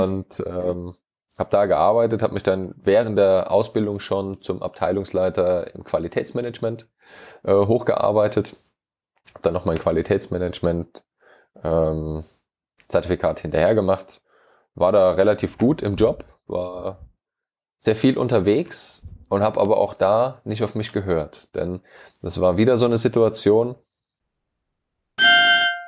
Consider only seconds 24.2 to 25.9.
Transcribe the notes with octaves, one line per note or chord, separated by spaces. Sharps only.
F5 G6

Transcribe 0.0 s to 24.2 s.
Und ähm, habe da gearbeitet, habe mich dann während der Ausbildung schon zum Abteilungsleiter im Qualitätsmanagement äh, hochgearbeitet. Habe dann noch mein Qualitätsmanagement ähm, Zertifikat hinterher gemacht. War da relativ gut im Job, war sehr viel unterwegs und habe aber auch da nicht auf mich gehört. Denn das war wieder so eine Situation,